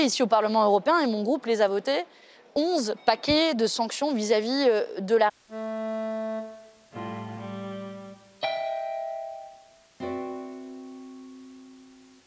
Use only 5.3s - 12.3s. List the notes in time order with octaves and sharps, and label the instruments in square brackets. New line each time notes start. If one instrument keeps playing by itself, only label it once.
[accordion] A3
[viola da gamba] A2 G3 F4
G3
[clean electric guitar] D#5 E5 G5
[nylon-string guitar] C4 E4 F#4 B4 D5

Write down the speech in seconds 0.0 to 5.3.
ici au Parlement européen, et mon groupe les a votés, 11 paquets de sanctions vis-à-vis euh, de la